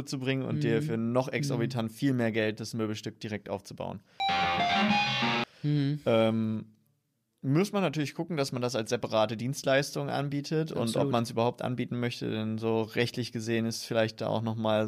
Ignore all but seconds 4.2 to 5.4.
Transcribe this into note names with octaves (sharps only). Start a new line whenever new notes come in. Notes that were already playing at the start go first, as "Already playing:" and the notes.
Already playing: G5
F2
F2
G2 F5
G5
G#3
C3 G#5
C3
A#3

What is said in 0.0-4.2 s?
zu bringen und dir für noch exorbitant viel mehr Geld das Möbelstück direkt aufzubauen.